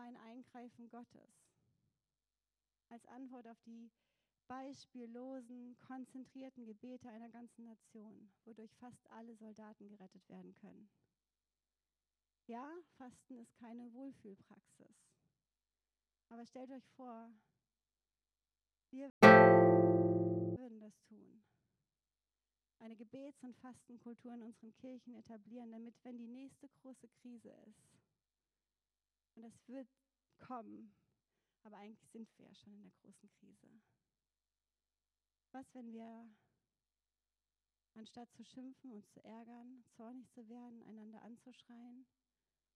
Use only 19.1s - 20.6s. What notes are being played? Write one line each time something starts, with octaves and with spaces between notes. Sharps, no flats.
A2 F3 G4 A4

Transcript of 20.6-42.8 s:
würden das tun. Eine Gebets- und Fastenkultur in unseren Kirchen etablieren, damit, wenn die nächste große Krise ist, und es wird kommen, aber eigentlich sind wir ja schon in der großen Krise, was, wenn wir, anstatt zu schimpfen, und zu ärgern, zornig zu werden, einander anzuschreien,